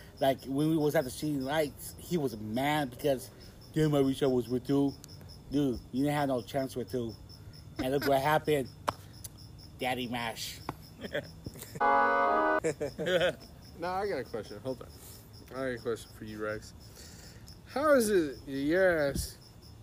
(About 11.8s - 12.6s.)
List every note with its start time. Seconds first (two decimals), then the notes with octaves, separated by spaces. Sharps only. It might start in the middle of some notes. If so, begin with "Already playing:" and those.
Already playing: A#3 C#4 G#4 B4
12.25 D#4 G4 B4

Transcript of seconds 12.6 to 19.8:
No, I got a question. Hold on. I got a question for you, Rex. How is it your ass